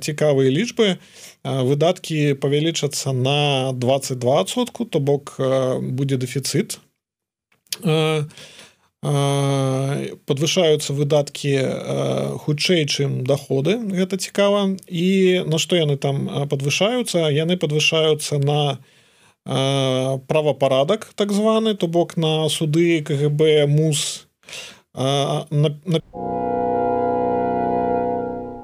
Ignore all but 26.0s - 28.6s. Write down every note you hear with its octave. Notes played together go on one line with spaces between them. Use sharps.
B1 F#2 A#4 B4 F5 G#5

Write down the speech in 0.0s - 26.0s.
цікавыя лічбы. Выдаткі павялічацца на 22сотку то бок будзе дэфіцыт. А подвышаюцца выдаткі хутчэй чым доходы. Гэта цікава. І на што яны там подвышаюцца яны подвышаюцца на правапарадак так званы то бок на суды кгб мус на